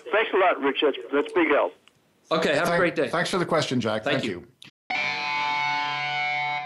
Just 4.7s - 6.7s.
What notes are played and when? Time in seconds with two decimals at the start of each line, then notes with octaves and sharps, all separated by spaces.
4.91 F#5 A5